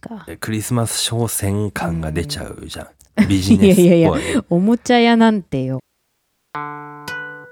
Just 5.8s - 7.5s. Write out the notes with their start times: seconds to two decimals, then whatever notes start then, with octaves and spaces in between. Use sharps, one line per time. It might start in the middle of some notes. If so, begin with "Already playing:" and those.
6.55 D3
7.08 B4